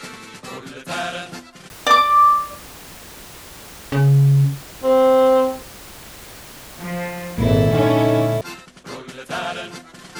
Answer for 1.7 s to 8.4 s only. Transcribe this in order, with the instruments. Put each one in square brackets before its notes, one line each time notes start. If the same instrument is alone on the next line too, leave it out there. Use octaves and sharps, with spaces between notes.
[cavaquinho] D5 D6
[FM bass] C#3
[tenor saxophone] C4
[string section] F3
[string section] G#1 [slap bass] A#2 G#3 [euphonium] A#3 [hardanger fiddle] E4 A4
[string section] D3 C#4 [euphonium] D#4